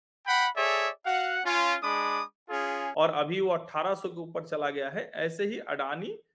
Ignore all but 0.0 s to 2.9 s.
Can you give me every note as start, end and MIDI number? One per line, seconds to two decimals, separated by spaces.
0.27 0.48 78
0.27 0.48 79
0.27 0.48 83
0.56 0.89 68
0.56 0.89 69
0.56 0.89 73
0.56 0.89 74
0.56 0.89 76
1.05 1.40 66
1.05 1.40 77
1.05 1.40 78
1.45 1.75 61
1.45 1.75 65
1.82 2.23 56
1.82 2.23 62
1.82 2.23 83
1.82 2.23 86
1.82 2.23 87
2.49 2.91 61
2.49 2.91 65
2.49 2.91 68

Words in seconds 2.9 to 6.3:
और अभी वो अट्ठारह सौ के ऊपर चला गया है ऐसे ही अडानी